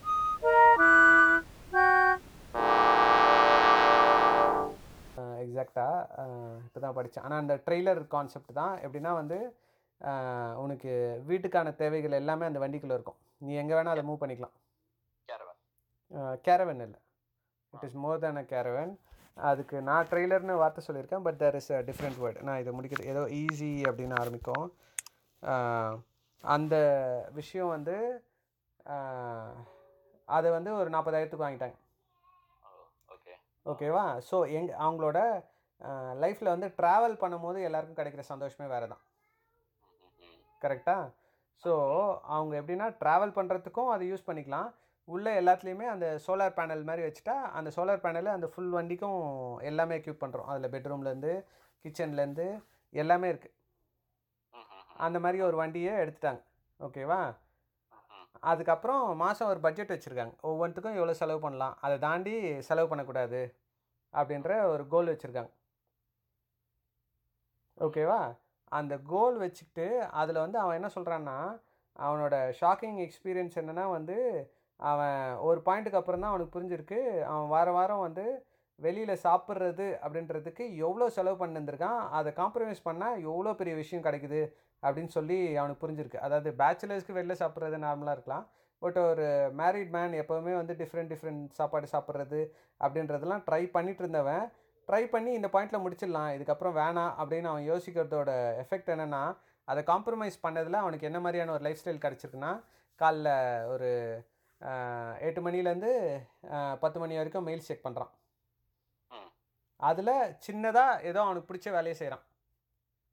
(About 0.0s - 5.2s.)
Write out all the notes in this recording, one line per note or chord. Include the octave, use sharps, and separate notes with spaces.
D#6
A#4 D#5 A#5
E4 D6 F#6
F#4 G5 G6
A#2 D3 E3 G3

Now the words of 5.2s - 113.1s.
எக்ஸாக்டாக இப்போ தான் படித்தேன் ஆனால் அந்த ட்ரெய்லர் கான்செப்ட் தான் எப்படின்னா வந்து உனக்கு வீட்டுக்கான தேவைகள் எல்லாமே அந்த வண்டிக்குள்ளே இருக்கும். நீ எங்கே வேணால் அதை மூவ் பண்ணிக்கலாம். கேரவன் கேரவன் இல்லை. It is more than a caravan அதுக்கு நான் ட்ரெய்லர்னு வார்த்தை சொல்லியிருக்கேன் but there is a different word நான் இதை முடிக்கிறது ஏதோ ஈஸி அப்படின்னு ஆரம்பிக்கும். அந்த விஷயம் வந்து அதை வந்து ஒரு நாற்பதாயிரத்துக்கு வாங்கிட்டாங்க ஓகே ஓகேவா ஸோ எங் அவங்களோட லைஃப்பில் வந்து ட்ராவல் பண்ணும்போது எல்லாருக்கும் கிடைக்கிற சந்தோஷமே வேறு தான். கரெக்டாக ஸோ அவங்க எப்படின்னா ட்ராவல் பண்ணுறதுக்கும் அதை யூஸ் பண்ணிக்கலாம். உள்ளே எல்லாத்துலேயுமே அந்த சோலார் பேனல் மாதிரி வச்சுட்டா அந்த சோலார் பேனல் அந்த ஃபுல் வண்டிக்கும் எல்லாமே எக்யூப் பண்ணுறோம் அதில் பெட்ரூம்லேருந்து கிச்சன்லேருந்து எல்லாமே இருக்குது அந்த மாதிரி ஒரு வண்டியை எடுத்துட்டாங்க. ஓகேவா அதுக்கப்புறம் மாதம் ஒரு பட்ஜெட் வச்சுருக்காங்க. ஒவ்வொன்றுத்துக்கும் எவ்வளோ செலவு பண்ணலாம்? அதை தாண்டி செலவு பண்ணக்கூடாது அப்படின்ற ஒரு கோல் வச்சுருக்காங்க. ஓகேவா அந்த கோல் வச்சுக்கிட்டு அதில் வந்து அவன் என்ன சொல்கிறான்னா அவனோட ஷாக்கிங் எக்ஸ்பீரியன்ஸ் என்னென்னா வந்து அவன் ஒரு பாயிண்ட்டுக்கு அப்புறம் தான் அவனுக்கு புரிஞ்சிருக்கு. அவன் வார வாரம் வந்து வெளியில் சாப்பிட்றது அப்படின்றதுக்கு எவ்வளோ செலவு பண்ணிருந்திருக்கான்? அதை காம்ப்ரமைஸ் பண்ணால் எவ்வளோ பெரிய விஷயம் கிடைக்குது? அப்படின்னு சொல்லி அவனுக்கு புரிஞ்சிருக்கு. அதாவது பேச்சுலர்ஸ்க்கு வெளில சாப்பிட்றது நார்மலாக இருக்கலாம். பட் ஒரு மேரிட் மேன் எப்போவுமே வந்து டிஃப்ரெண்ட் டிஃப்ரெண்ட் சாப்பாடு சாப்பிட்றது அப்படின்றதெல்லாம் ட்ரை பண்ணிட்டு இருந்தவன். ட்ரை பண்ணி இந்த பாயிண்டில் முடிச்சிடலாம். இதுக்கப்புறம் வேணாம் அப்படின்னு அவன் யோசிக்கிறதோட எஃபெக்ட் என்னென்னா அதை காம்ப்ரமைஸ் பண்ணதில் அவனுக்கு என்ன மாதிரியான ஒரு லைஃப் ஸ்டைல் கிடச்சிருக்குன்னா காலைல ஒரு எட்டு மணிலேருந்து பத்து மணி வரைக்கும் மெயில் செக் பண்ணுறான். அதில் சின்னதாக ஏதோ அவனுக்கு பிடிச்ச வேலையை செய்கிறான்